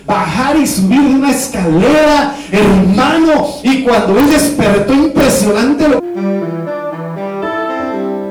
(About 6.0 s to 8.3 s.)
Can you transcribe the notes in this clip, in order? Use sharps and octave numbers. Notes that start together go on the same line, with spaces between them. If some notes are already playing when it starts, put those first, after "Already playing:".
Already playing: F4
G3
E3
D4
E3
G3
E4 A4
C4
D4
G3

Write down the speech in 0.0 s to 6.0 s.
bajar y subir de una escalera, hermano. Y cuando él despertó, impresionante lo